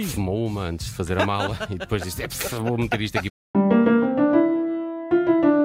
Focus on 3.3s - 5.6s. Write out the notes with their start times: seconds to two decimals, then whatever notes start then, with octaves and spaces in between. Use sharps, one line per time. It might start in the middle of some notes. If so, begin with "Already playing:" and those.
3.55 G3
3.71 A#3
3.86 A#3
4.02 C4
4.17 D4
4.33 E4
5.11 F4
5.27 E4
5.43 D4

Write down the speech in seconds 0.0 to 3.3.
fumou uma antes de fazer a mala e depois disse: é, vou meter isto aqui